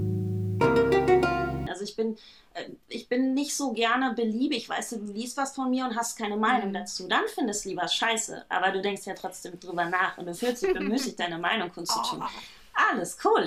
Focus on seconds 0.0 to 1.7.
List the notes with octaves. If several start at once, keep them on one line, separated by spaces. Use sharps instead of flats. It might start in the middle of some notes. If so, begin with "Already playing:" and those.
Already playing: G#2 D#3 F#3
C#2 C3 E3 G3 A#3 A#4
A#4
G4
F#4
F4